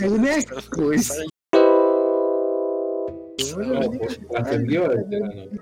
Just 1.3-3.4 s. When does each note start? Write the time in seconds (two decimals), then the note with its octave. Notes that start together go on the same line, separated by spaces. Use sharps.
1.53 E4 G4 B4 C5 D#5 E5